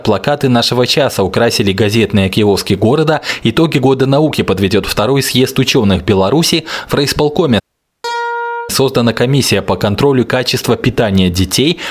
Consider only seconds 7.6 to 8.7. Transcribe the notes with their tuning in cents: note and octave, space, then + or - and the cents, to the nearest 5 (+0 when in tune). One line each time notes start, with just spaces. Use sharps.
A#4 +20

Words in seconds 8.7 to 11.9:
создана комиссия по контролю качества питания детей,